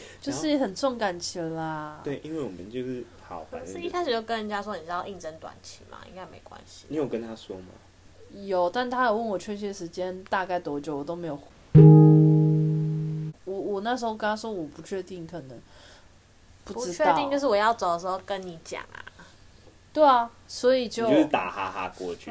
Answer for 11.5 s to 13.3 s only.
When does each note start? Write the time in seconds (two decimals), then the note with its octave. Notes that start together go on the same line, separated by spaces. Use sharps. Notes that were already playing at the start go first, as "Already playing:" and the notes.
11.75 D#3 G#4